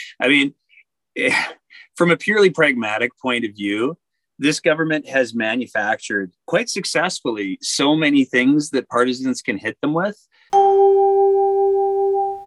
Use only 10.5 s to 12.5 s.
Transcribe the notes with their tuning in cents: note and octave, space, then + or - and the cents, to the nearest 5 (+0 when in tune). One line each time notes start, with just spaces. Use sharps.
G4 +0 G5 +20